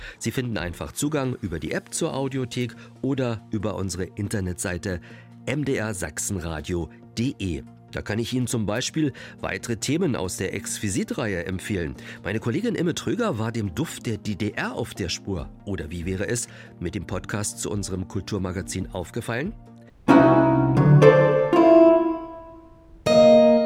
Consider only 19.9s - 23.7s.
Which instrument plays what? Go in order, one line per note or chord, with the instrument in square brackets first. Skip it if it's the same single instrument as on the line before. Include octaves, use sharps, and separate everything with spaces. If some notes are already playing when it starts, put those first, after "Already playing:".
[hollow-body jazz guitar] C2 C#4 D#4 E4 F#4 F#5
D3 F#3
A4 C5 D5
E4 F4
[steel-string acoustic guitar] A#3 D#5